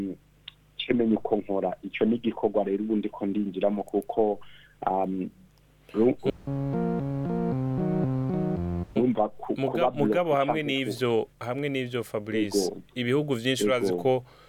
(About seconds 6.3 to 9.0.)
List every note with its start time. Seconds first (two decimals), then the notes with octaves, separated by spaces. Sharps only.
6.47 C#3
6.73 F3 A#3
6.99 C#3
7.25 F3 A#3
7.52 C3
7.78 D#3 F#3
8.04 C3
8.29 D#3 F#3
8.57 F2